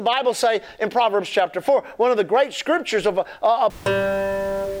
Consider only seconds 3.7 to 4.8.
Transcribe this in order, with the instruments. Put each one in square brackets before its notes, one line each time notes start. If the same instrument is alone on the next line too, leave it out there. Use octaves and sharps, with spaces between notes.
[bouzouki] G3